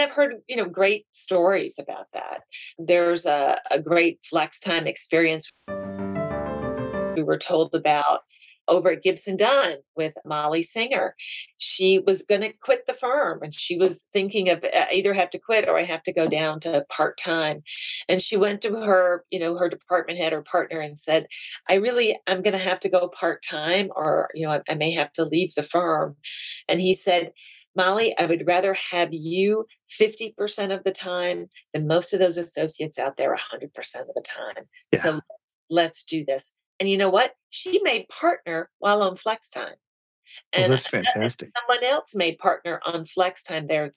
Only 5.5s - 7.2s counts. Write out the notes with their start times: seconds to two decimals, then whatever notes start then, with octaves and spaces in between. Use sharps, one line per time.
5.68 G2 D5
5.83 G2
5.99 G2
6.15 D3 E5
6.30 D2 D5
6.46 A3 C5
6.62 C3 D5
6.77 C3 C5
6.93 G3 D5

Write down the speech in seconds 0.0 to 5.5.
I've heard, you know, great stories about that. There's a, a great flex time experience